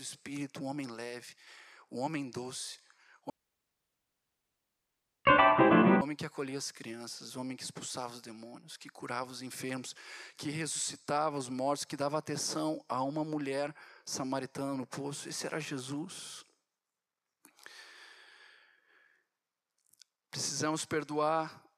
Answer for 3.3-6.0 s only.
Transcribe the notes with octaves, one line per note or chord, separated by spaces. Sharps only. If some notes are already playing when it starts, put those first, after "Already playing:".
D4 C5 C#5
E5 G5 A5 B5 D6
G#3 E4 G4 C5
F3 A3 D4 E4 F4
F#3 G3 B3 D4 G4